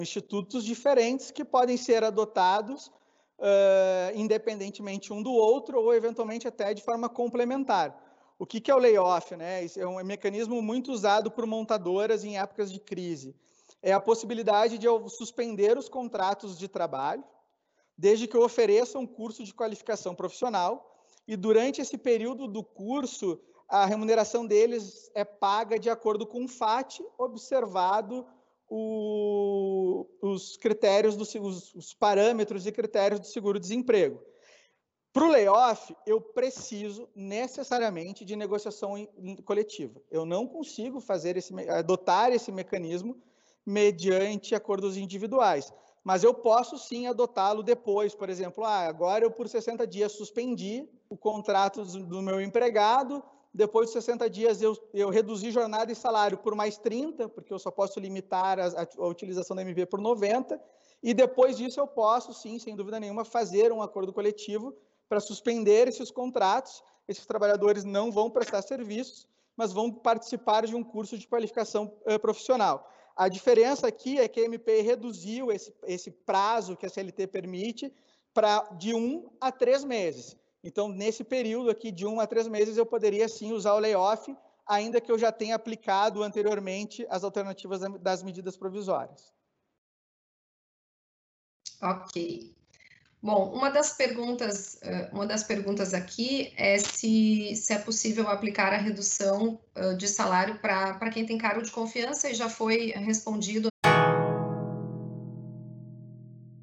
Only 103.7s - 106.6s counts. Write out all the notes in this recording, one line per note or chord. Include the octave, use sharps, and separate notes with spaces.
B2 D#3 E3 G#3 F#4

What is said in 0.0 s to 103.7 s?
institutos diferentes que podem ser adotados uh, independentemente um do outro ou eventualmente até de forma complementar. O que, que é o layoff? Né? É um mecanismo muito usado por montadoras em épocas de crise é a possibilidade de eu suspender os contratos de trabalho, desde que eu ofereça um curso de qualificação profissional, e durante esse período do curso, a remuneração deles é paga de acordo com o FAT, observado o, os critérios, do, os, os parâmetros e critérios do seguro-desemprego. Para o layoff, eu preciso necessariamente de negociação coletiva. Eu não consigo fazer esse, adotar esse mecanismo mediante acordos individuais. Mas eu posso sim adotá-lo depois, por exemplo, ah, agora eu por 60 dias suspendi o contrato do meu empregado, depois de 60 dias eu, eu reduzi jornada e salário por mais 30, porque eu só posso limitar a, a, utilização da MP por 90, e depois disso eu posso sim, sem dúvida nenhuma, fazer um acordo coletivo para suspender esses contratos. Esses trabalhadores não vão prestar serviços, mas vão participar de um curso de qualificação uh, profissional. A diferença aqui é que a MP reduziu esse, esse prazo que a CLT permite para de um a três meses. Então, nesse período aqui de um a três meses, eu poderia sim usar o layoff, ainda que eu já tenha aplicado anteriormente as alternativas das medidas provisórias. Ok. Bom, uma das perguntas, eh, uma das perguntas aqui é se, se é possível aplicar a redução eh, de salário para quem tem cargo de confiança, e já foi respondido